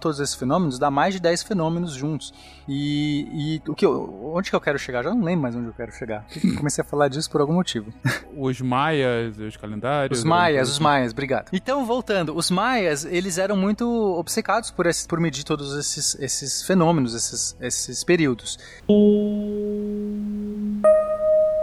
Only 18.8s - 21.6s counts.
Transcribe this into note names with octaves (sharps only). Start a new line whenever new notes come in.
G#3
D#5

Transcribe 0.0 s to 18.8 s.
todos esses fenômenos, dá mais de 10 fenômenos juntos. E, e o que eu, onde que eu quero chegar? Já não lembro mais onde eu quero chegar. comecei a falar disso por algum motivo. Os maias, os calendários. Os maias, os maias, obrigado. Então, voltando, os maias, eles eram muito obcecados por, esse, por medir todos esses, esses fenômenos, esses, esses períodos.